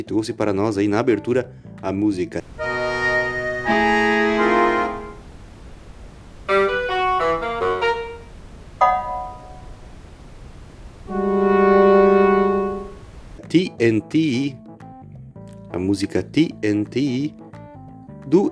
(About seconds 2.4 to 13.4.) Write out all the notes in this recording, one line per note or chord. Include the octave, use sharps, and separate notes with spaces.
B2 A#4 D#5
A3 E4 G#4 G#5 A#5
C4 D#4 F4 A#4 C6
G3
B4
F#4
E3
A#3
F#2
A#4
C#5 D#5 F5 F#5 B5 D#6
G3 G#3 F#4